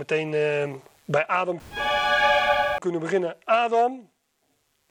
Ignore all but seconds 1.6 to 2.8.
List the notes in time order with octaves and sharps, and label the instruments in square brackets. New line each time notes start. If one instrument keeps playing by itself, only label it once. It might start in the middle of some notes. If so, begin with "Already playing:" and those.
[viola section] D5 F#5 G#5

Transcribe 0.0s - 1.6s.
meteen uh, bij Adam